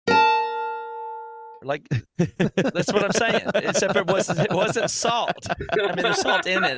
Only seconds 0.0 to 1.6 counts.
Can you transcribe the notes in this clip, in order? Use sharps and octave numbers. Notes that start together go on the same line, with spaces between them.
A#4 A5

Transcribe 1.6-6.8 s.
Like that's what I'm saying. Except it wasn't it wasn't salt. I mean, there's salt in it.